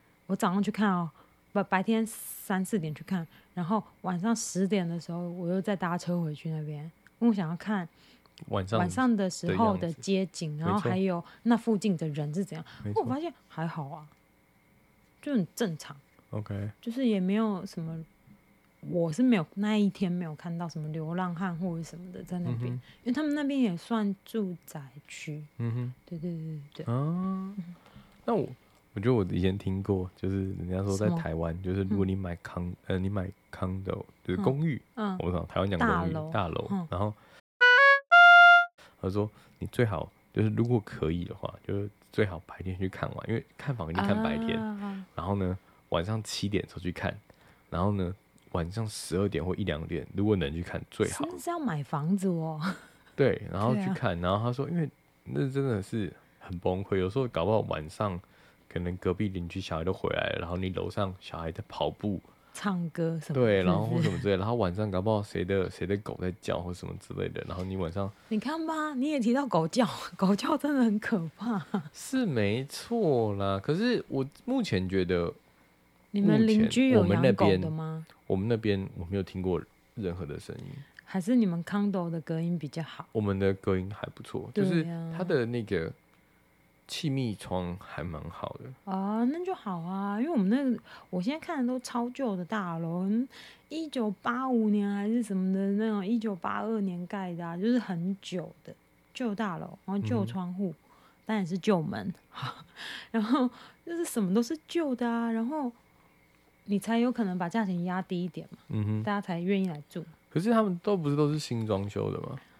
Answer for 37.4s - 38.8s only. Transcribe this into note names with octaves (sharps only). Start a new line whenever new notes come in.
B4
C#5
F5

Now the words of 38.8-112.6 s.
他说：“你最好就是如果可以的话，就是最好白天去看完，因为看房一定看白天。啊、然后呢，晚上七点的时候去看，然后呢，晚上十二点或一两点，如果能去看最好。是要买房子哦。对，然后去看，啊、然后他说，因为那真的是很崩溃，有时候搞不好晚上可能隔壁邻居小孩都回来了，然后你楼上小孩在跑步。”唱歌什么？对，然后或什么之类的，然后晚上搞不好谁的谁的狗在叫或什么之类的，然后你晚上你看吧，你也提到狗叫， 狗叫真的很可怕。是没错啦，可是我目前觉得，你们邻居有养狗的吗？我们那边我没有听过任何的声音，还是你们 condo 的隔音比较好？我们的隔音还不错，就是它的那个。气密窗还蛮好的啊，那就好啊，因为我们那个我现在看的都超旧的大楼，一九八五年还是什么的那种，一九八二年盖的，啊，就是很久的旧大楼，然后旧窗户，当然、嗯、是旧门，然后就是什么都是旧的啊，然后你才有可能把价钱压低一点嘛，嗯哼，大家才愿意来住。可是他们都不是都是新装修的吗？